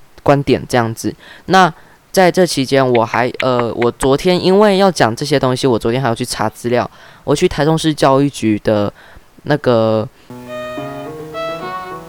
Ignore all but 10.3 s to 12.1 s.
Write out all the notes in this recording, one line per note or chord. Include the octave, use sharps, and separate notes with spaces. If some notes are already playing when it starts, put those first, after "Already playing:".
Already playing: B2
D#5
C#3
D#3
D#3
D#3 E5
E3
F#3 F#4
E3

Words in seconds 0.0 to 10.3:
观点这样子，那在这期间，我还呃，我昨天因为要讲这些东西，我昨天还要去查资料。我去台中市教育局的那个